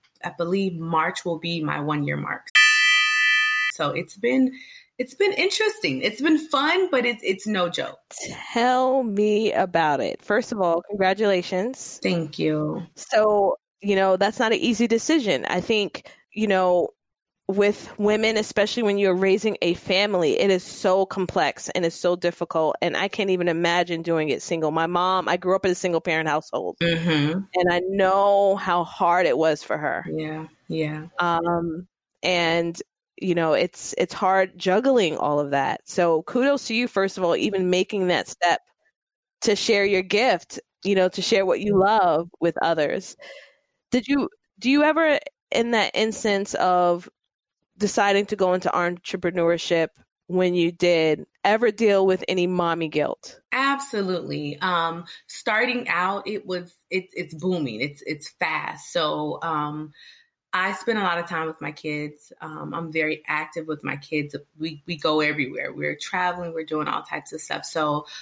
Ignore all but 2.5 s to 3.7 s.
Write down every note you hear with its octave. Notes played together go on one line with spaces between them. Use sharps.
D#6 A6 B6 D7 E7 G7